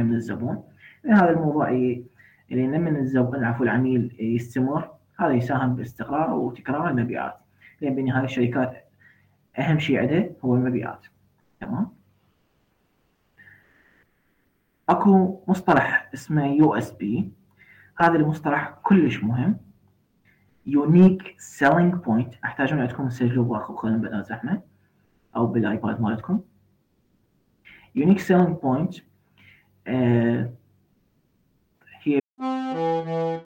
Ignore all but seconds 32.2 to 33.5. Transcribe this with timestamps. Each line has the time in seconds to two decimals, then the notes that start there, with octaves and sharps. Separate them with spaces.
32.40 C4
32.72 E3
33.03 E3